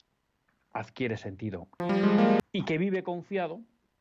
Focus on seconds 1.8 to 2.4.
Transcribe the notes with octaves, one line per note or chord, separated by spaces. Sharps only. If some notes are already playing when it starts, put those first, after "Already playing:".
Already playing: F3
G3
G#3
A#3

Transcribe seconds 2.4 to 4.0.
Y que vive confiado